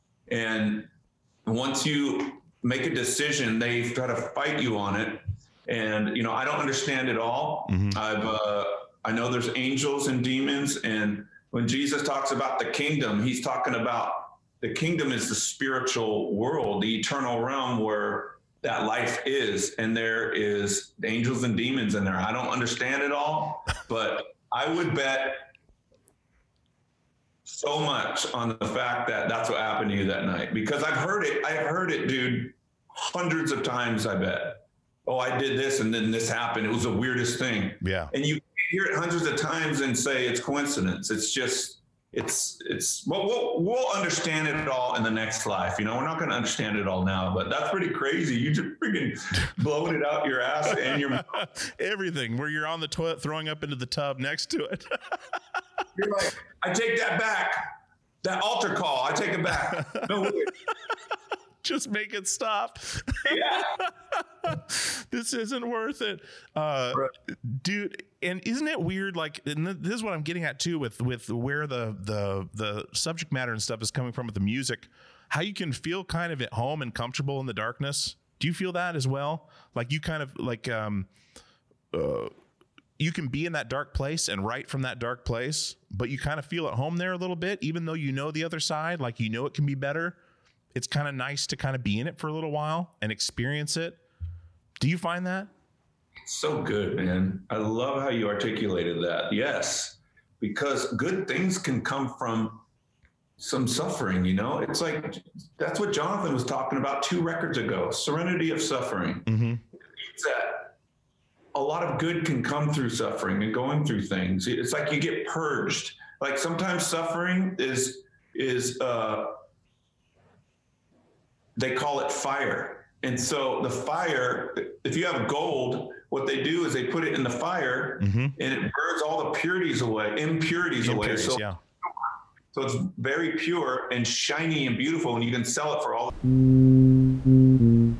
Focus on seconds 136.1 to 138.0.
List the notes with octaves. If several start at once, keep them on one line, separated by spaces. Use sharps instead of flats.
C3
C3
A#2